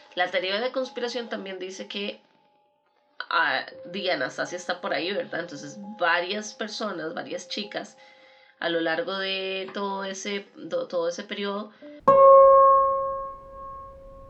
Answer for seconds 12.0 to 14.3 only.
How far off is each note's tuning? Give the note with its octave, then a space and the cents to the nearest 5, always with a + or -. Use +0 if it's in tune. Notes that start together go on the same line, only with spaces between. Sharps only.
C#5 -35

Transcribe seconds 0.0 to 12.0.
la teoría de conspiración también dice que a Diana Anastasia está por ahí, ¿verdad? Entonces, varias personas, varias chicas, a lo largo de todo ese, todo ese periodo